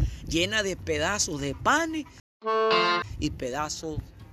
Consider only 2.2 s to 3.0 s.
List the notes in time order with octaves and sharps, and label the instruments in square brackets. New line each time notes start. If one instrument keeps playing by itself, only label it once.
[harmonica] A3
[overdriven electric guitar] F3